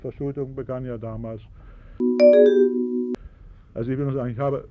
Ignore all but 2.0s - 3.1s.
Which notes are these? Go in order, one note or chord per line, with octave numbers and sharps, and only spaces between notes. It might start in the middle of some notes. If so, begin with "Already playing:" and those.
Already playing: B3 D#4 F#4
D5
G#4
G4